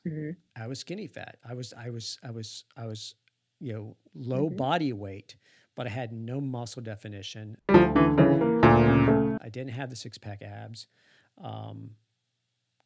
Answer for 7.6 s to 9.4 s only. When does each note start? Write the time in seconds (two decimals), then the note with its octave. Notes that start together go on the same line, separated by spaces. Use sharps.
7.69 G3
7.74 D2 F3
7.95 D3 E3
8.18 C#3 E3
8.41 A#3
8.63 D2 A#2
8.86 C#3
9.08 A3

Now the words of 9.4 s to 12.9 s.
I didn't have the six pack abs. Um,